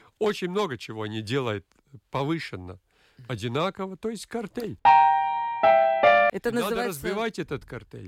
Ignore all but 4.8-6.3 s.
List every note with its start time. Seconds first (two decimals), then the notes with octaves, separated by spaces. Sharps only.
4.85 G5 A#5
5.63 E5 G5
6.03 D5 F5